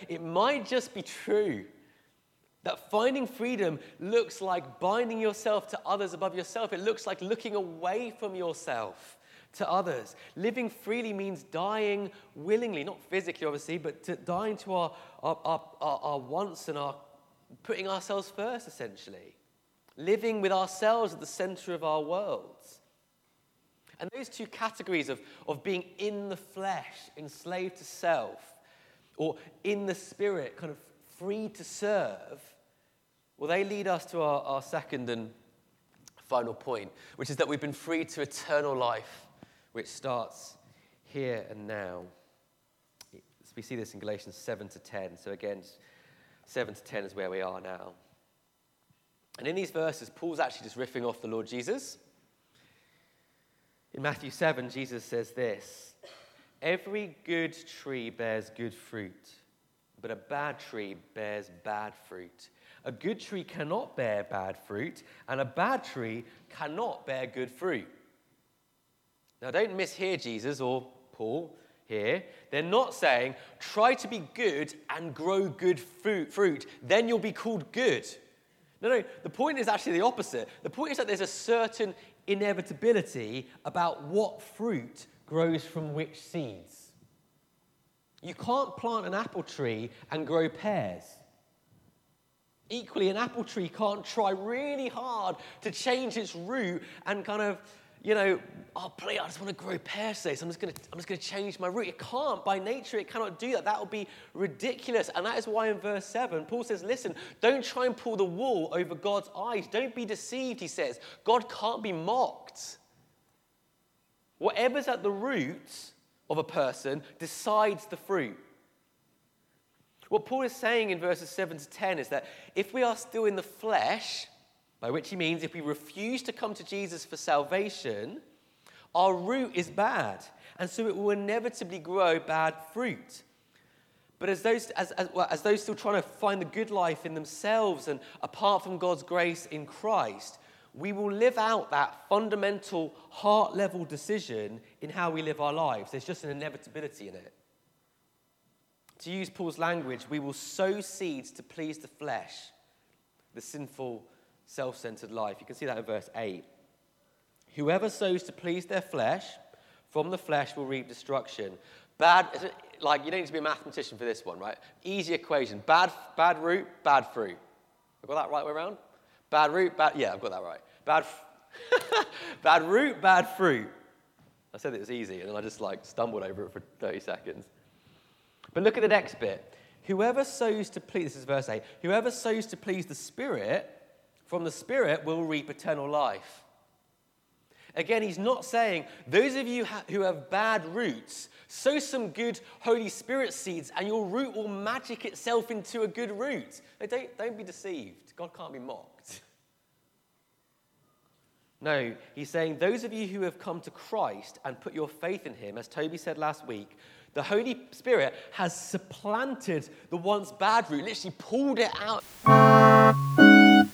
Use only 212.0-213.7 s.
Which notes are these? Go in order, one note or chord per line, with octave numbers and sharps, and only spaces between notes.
C#3 A3 C4 C#6
G#3 C#4 D#4 F#5